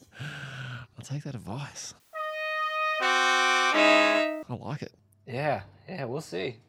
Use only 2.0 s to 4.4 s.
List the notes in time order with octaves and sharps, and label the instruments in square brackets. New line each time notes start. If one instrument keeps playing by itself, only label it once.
[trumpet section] D#5
C4 F#4 D6
[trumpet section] G#3 C#4 E4 [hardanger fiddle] D#4 E5